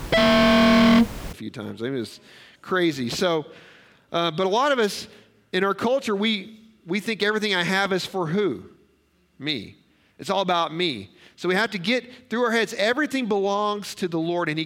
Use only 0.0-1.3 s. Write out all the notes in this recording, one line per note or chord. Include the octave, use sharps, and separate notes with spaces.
A#3 E5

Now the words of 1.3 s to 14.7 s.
few times. I mean, it was crazy. So, uh, but a lot of us in our culture, we, we think everything I have is for who? Me. It's all about me. So we have to get through our heads everything belongs to the Lord, and He